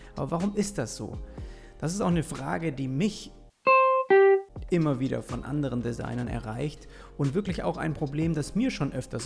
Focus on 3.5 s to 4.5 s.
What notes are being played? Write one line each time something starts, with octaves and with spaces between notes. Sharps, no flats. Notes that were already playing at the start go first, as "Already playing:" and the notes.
C5
G4